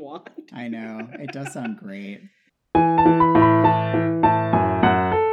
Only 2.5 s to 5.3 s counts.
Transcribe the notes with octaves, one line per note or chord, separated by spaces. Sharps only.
E3 G#5
A5
E3
B5
A2
B5
E3 A5
E3
A2 A5
F#2 G#5
F#2 F#5
A4